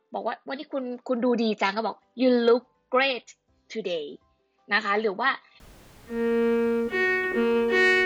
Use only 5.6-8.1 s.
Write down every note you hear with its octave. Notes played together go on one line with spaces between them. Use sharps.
A#3
F#4
A#3
F#4